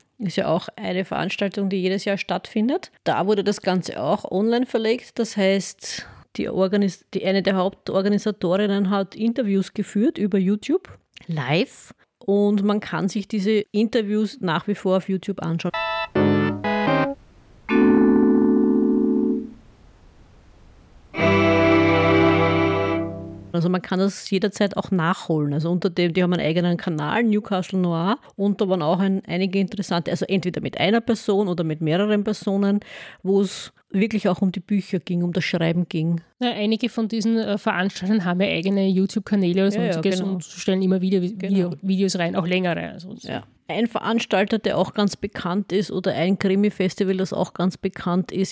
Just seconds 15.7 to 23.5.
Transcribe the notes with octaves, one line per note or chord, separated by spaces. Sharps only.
E5 A5 B5
G#2 D3 D4 F#4 A4
G#3 B4 E5
D#3 C4 C#4 G4
A3 B3 C4 D4 F#4 A4
G2 E3 E4 G4